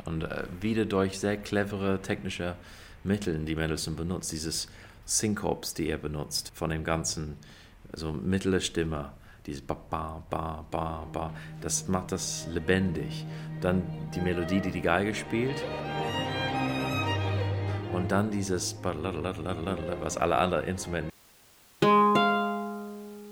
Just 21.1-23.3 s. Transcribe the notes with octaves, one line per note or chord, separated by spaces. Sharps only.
G#3
F5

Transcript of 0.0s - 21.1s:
und äh, wieder durch sehr clevere technische Mittel, die Mendelssohn benutzt, dieses Syncops, die er benutzt, von dem ganzen, also mittlere Stimme, dieses ba ba ba ba ba, das macht das lebendig. Dann die Melodie, die die Geige spielt. Und dann dieses, was alle anderen Instrumente